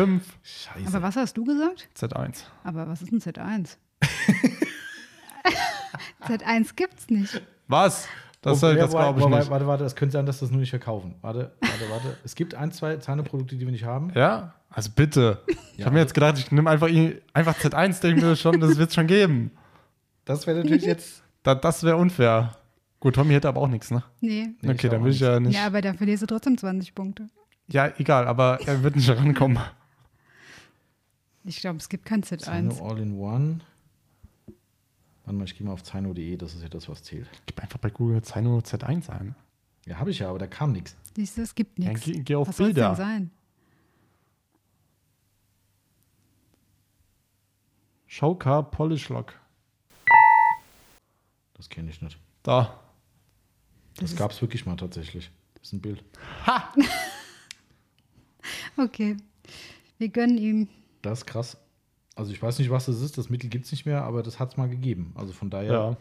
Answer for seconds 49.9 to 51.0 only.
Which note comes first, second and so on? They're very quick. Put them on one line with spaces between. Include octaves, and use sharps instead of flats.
B6 A#5 A5